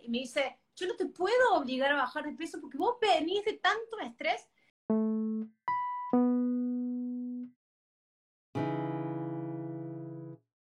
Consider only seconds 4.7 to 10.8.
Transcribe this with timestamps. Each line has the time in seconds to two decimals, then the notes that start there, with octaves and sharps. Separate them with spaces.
4.90 A3
5.68 B5
6.13 B3
8.55 C#3 E3 D#4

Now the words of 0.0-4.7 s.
Y me dice, yo no te puedo obligar a bajar de peso porque vos venís de tanto estrés